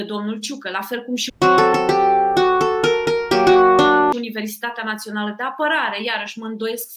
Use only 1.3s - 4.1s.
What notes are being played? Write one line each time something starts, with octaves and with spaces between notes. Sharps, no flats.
F#3 C4 F#4
A4
A4
G4
F#4
A4
A#4
A#4
F#3 A#3 G4
F#4
D4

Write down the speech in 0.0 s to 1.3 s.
domnul Ciucă, la fel cum și